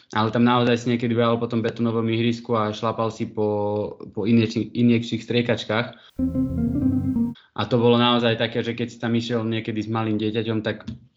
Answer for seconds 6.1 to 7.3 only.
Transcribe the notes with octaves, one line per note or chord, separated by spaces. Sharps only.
E2 C4
C3 C4
E2
A#3
C3
D4
G2 C4
C4
D3
C4
A#3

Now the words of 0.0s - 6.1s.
ale tam naozaj si niekedy behal po tom betonovom ihrisku a šlapal si po, po injekčných striekačkách